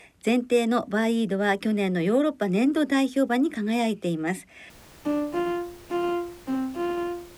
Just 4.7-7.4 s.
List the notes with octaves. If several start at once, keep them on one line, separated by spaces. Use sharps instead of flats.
D4
F4
F4
C4
F4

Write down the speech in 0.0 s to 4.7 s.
前提のバーイードは去年のヨーロッパ年度代表馬に輝いています。